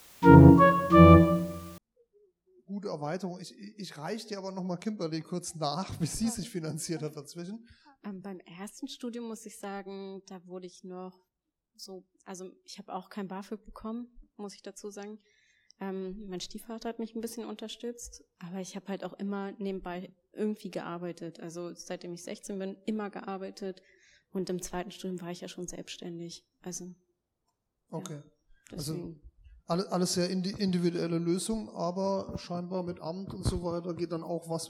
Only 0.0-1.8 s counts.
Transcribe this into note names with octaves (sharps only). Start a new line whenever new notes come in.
F2 C#3 E3 A#4
C#5
F2 E3 D5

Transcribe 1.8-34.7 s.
gute Erweiterung. Ich, ich reiche dir aber nochmal Kimberly kurz nach, wie sie sich finanziert hat dazwischen. Ähm, beim ersten Studium muss ich sagen, da wurde ich noch so, also ich habe auch kein BAföG bekommen, muss ich dazu sagen. Ähm, mein Stiefvater hat mich ein bisschen unterstützt, aber ich habe halt auch immer nebenbei irgendwie gearbeitet. Also seitdem ich 16 bin, immer gearbeitet. Und im zweiten Studium war ich ja schon selbstständig. Also. Okay. Ja, also alles sehr individuelle Lösung, aber scheinbar mit Amt und so weiter geht dann auch was,